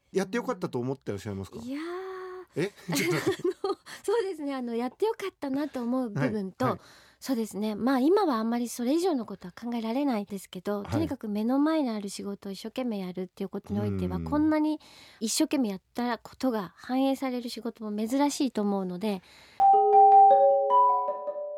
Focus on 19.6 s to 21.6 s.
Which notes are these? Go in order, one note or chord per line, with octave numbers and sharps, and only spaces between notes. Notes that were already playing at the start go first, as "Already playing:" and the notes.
Already playing: G5
G#4
G5
G5
C#5
G#4
B5
F#5
D5
D5